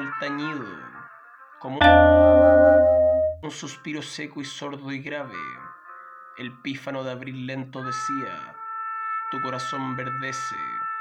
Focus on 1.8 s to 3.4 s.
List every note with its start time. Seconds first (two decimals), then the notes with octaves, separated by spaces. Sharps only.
1.81 E2 C4 D4 D#5 F5 A5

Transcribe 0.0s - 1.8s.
el tañido, como